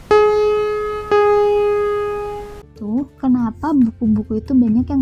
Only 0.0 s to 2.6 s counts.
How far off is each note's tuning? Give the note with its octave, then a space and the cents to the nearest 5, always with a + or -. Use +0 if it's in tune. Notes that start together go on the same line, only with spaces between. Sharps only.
G#4 +25
G#4 -10